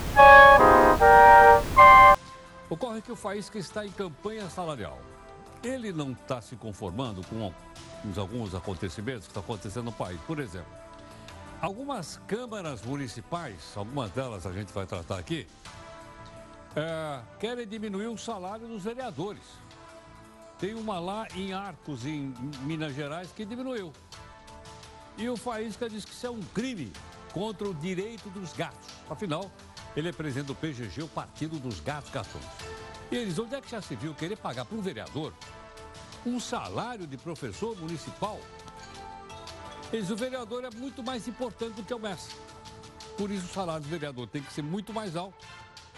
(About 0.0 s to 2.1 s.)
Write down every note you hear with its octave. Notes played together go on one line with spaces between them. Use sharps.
C#5 D5 G#5
B3 D#4 F4 G4 G#4 C5
A#4 D5 G5
D5 G5 C6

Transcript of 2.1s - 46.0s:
Ocorre que o Faísca está em campanha salarial. Ele não está se conformando com alguns acontecimentos que estão acontecendo no país. Por exemplo, algumas câmaras municipais, algumas delas a gente vai tratar aqui, é, querem diminuir o salário dos vereadores. Tem uma lá em Arcos, em Minas Gerais, que diminuiu. E o Faísca diz que isso é um crime contra o direito dos gatos. Afinal, ele é presidente do PGG, o Partido dos Gatos Gatões. E eles, onde é que já se viu querer pagar para um vereador um salário de professor municipal? Eles, o vereador é muito mais importante do que o mestre. Por isso o salário do vereador tem que ser muito mais alto,